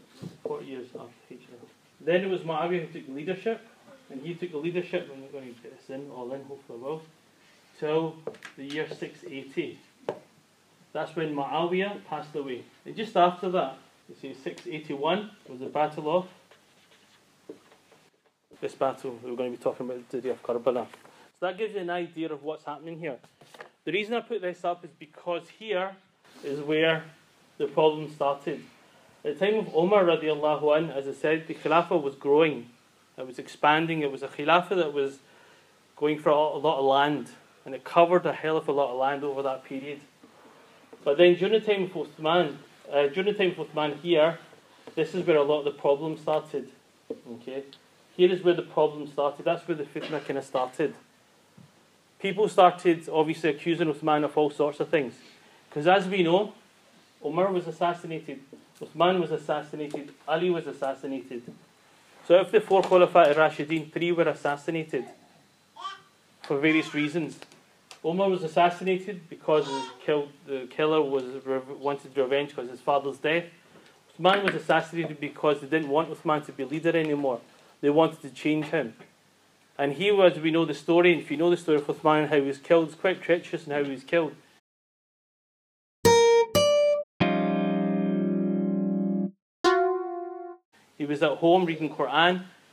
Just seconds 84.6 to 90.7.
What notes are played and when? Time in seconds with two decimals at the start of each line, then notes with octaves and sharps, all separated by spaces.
86.05 A#4
86.55 D5
87.21 F3 G3 C#4 D#4 F4
89.64 F4 F#4